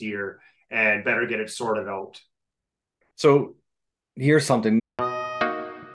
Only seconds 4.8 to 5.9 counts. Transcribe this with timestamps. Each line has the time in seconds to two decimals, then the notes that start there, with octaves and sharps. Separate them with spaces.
4.99 B2 D#5
5.41 A#3 D#4 F#4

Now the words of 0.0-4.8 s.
year and better get it sorted out. So here's something